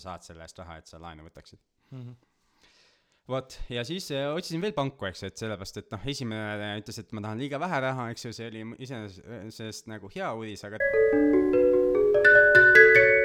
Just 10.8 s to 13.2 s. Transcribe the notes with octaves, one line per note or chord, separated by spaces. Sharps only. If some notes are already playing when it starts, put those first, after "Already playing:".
Already playing: C#5 D5 G#6 B6
A4
D4
F#4
B4
F#4
G#4
D5
F#6 A6
D5
F#4 F#6 A6
A4 G#6 B6
C#5 A6 C#7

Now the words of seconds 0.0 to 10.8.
saad selle eest raha, et sa laenu võtaksid mm. -hmm vot, ja siis äh, otsisin veel panku, eks ju, et sellepärast, et noh, esimene ütles, et ma tahan liiga vähe raha, eks ju, see oli iseenesest nagu hea uudis, aga